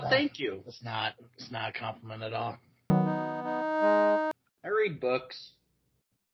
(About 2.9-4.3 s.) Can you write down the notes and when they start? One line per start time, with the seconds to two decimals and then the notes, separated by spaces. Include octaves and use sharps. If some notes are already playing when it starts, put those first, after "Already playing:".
Already playing: D#3 F#3 B3
3.05 D#4
3.44 D#4
3.82 G#3